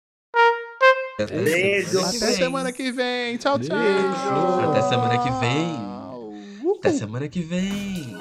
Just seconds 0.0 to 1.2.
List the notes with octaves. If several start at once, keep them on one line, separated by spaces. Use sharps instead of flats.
A#4
C5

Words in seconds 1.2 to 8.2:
até Beijo. semana que Até vem. semana que vem. Tchau, tchau. Beijo. Até semana que vem. Uhul. Até semana que vem.